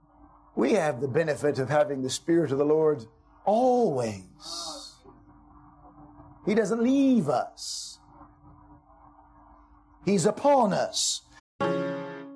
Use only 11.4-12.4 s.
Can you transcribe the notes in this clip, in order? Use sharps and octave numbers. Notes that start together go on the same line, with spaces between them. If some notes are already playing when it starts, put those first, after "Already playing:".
C#3 E3 F3 C#4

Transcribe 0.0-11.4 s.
We have the benefit of having the Spirit of the Lord always. He doesn't leave us. He's upon us